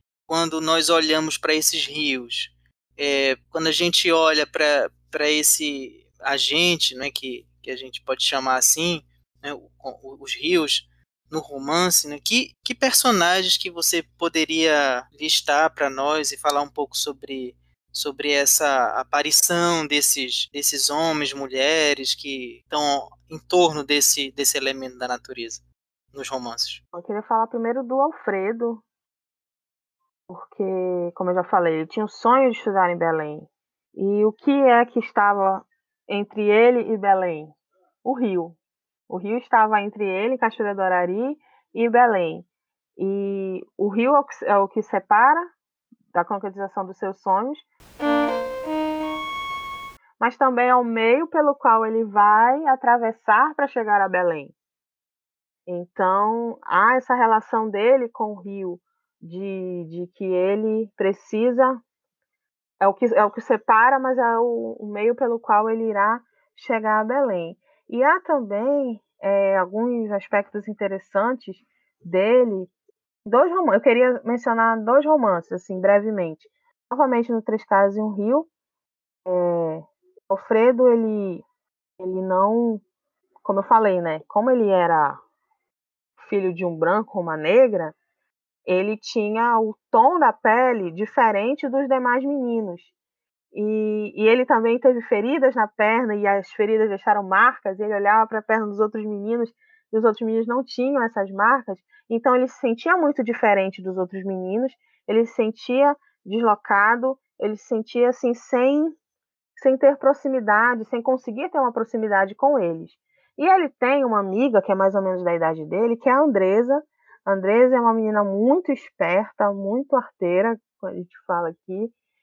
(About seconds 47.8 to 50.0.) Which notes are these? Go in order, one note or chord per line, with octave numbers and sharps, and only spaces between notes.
A#3 D4
C5
D#4
C#6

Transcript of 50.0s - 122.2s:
mas também é o meio pelo qual ele vai atravessar para chegar a Belém. Então, há essa relação dele com o rio, de, de que ele precisa, é o que, é o que separa, mas é o, o meio pelo qual ele irá chegar a Belém. E há também é, alguns aspectos interessantes dele. Dois romances, eu queria mencionar dois romances, assim, brevemente. Novamente no Três Casas e um Rio. É, Alfredo, ele, ele não, como eu falei, né? Como ele era filho de um branco, uma negra, ele tinha o tom da pele diferente dos demais meninos. E, e, ele também teve feridas na perna e as feridas deixaram marcas. ele olhava para a perna dos outros meninos e os outros meninos não tinham essas marcas. Então ele se sentia muito diferente dos outros meninos. Ele se sentia deslocado. Ele se sentia assim sem sem ter proximidade, sem conseguir ter uma proximidade com eles. E ele tem uma amiga que é mais ou menos da idade dele, que é a Andresa. A Andresa é uma menina muito esperta, muito arteira, a gente fala aqui